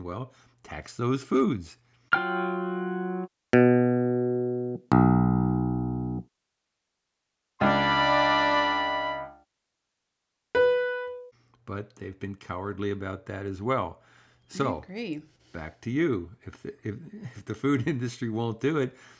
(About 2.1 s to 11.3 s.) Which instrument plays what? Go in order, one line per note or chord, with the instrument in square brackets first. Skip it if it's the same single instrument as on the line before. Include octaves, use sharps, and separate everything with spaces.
[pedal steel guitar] F#3 F4 G5 F6
[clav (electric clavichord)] B2
B1
[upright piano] C#2 [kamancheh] D4 D5 [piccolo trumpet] B5
[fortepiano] B4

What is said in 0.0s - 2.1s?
Well, tax those foods,